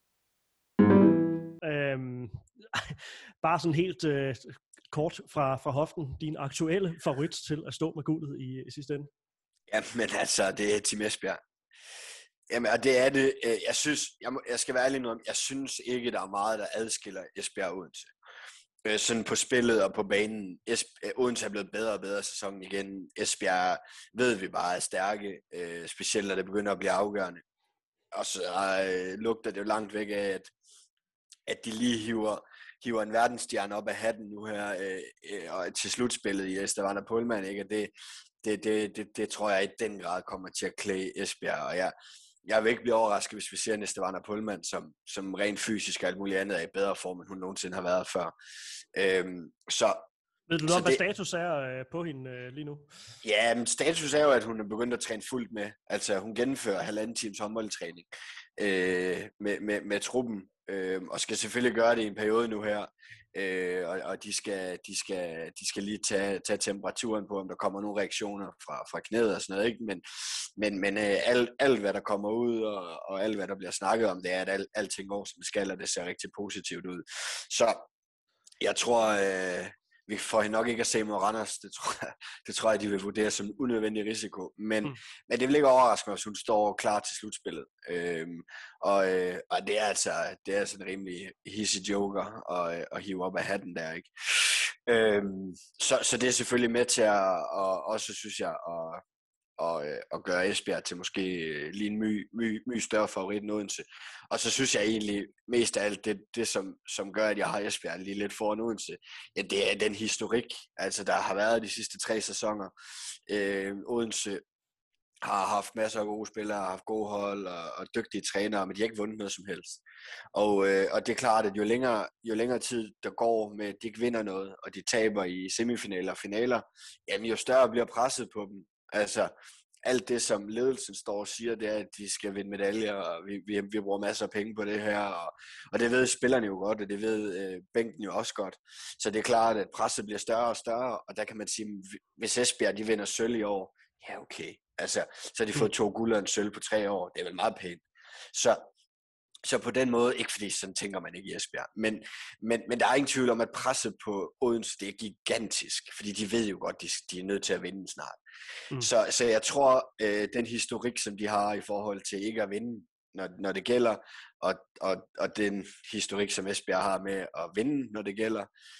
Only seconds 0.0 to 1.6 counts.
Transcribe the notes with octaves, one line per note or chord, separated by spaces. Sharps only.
G#2
G3
E3